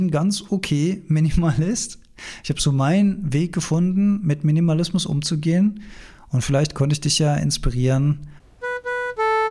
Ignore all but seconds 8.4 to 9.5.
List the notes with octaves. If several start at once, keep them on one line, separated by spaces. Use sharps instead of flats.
B4
B4
A4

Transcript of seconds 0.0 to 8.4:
ein ganz okay Minimalist. Ich habe so meinen Weg gefunden, mit Minimalismus umzugehen. Und vielleicht konnte ich dich ja inspirieren,